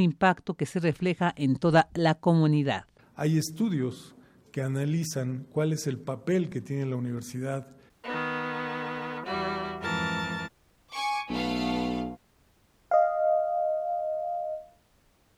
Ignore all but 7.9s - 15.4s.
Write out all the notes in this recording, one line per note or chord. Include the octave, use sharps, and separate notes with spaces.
D#3 B3
E2 G3 E4 F#4
F2 G#2 E3 A#4 A5 A6
G#5 C#6 D6
B1 A3 B3 F5
D#5 F5